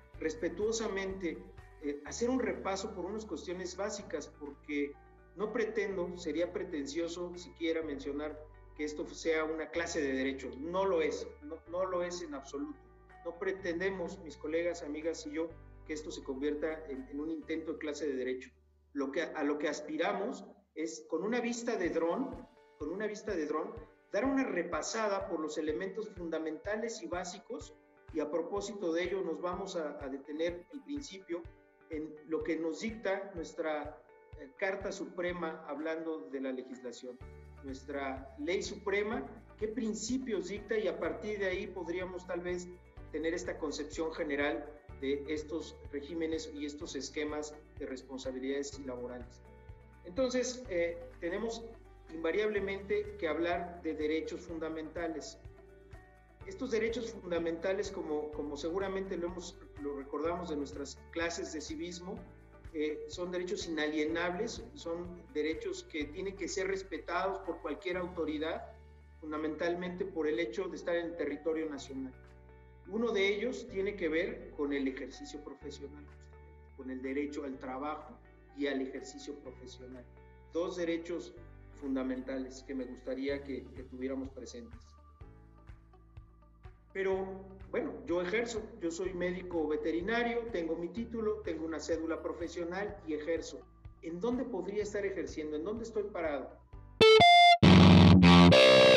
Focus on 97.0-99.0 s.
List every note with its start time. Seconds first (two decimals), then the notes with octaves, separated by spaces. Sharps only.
97.02 A4
97.21 F5
97.63 F#2 E3
98.23 F2
98.52 C5 D5